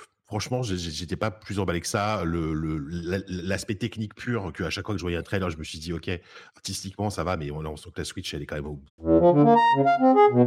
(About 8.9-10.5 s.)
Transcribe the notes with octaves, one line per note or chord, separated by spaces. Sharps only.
E2
F3
D3
A#3
A#5
C#3
F5
C4
G#4
B2